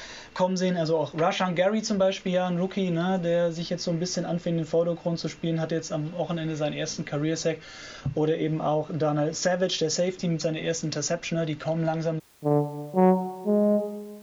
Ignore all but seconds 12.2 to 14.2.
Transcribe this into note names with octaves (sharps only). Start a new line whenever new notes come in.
D3
F#3
G#3